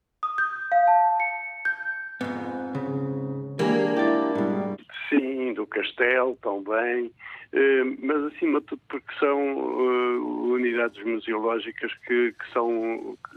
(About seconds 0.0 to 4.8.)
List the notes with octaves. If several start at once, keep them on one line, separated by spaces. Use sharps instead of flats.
D#6
G6
F5
A5
C#7
G6
F2 G#2 B3
C#3
E3 G#3 A#3 D4 G4
E4 G4 D5
G#2 B2 G3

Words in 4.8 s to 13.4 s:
sim do castelo também, mas acima de tudo porque são unidades museológicas que, que são